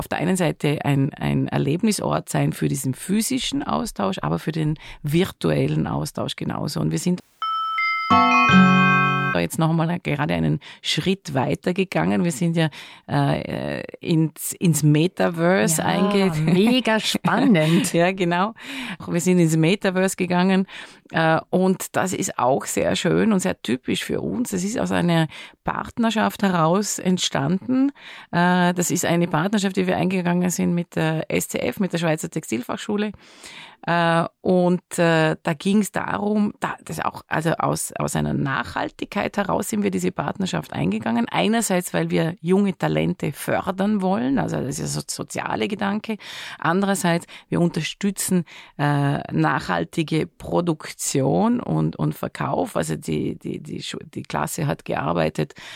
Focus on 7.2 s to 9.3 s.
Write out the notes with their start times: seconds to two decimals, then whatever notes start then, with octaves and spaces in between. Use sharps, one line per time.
7.42 E6
7.78 C7
8.10 B3 F5 A5 C#6 E6
8.31 C#6 D#7
8.49 C#3 F#3 G6 G7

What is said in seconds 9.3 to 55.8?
da jetzt nochmal gerade einen Schritt weiter gegangen. Wir sind ja äh, ins, ins Metaverse ja, eingegangen. Mega spannend. ja, genau. Wir sind ins Metaverse gegangen äh, und das ist auch sehr schön und sehr typisch für uns. Es ist aus einer Partnerschaft heraus entstanden. Äh, das ist eine Partnerschaft, die wir eingegangen sind mit der SCF, mit der Schweizer Textilfachschule. Äh, und äh, da ging es darum, da, das auch, also aus, aus einer Nachhaltigkeit heraus sind wir diese Partnerschaft eingegangen. Einerseits, weil wir junge Talente fördern wollen, also das ist ein soziale Gedanke. Andererseits, wir unterstützen äh, nachhaltige Produktion und, und Verkauf. Also die, die, die, die Klasse hat gearbeitet